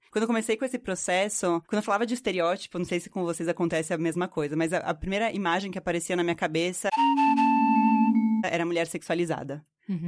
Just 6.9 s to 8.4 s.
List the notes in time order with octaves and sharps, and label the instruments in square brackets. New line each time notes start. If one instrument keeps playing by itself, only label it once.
[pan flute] A5
[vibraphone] C#4 [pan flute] A#5
[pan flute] A5
[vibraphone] A#3
[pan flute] A5
[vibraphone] A3
A3
A#3
A3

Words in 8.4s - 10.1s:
era mulher sexualizada. Uhum.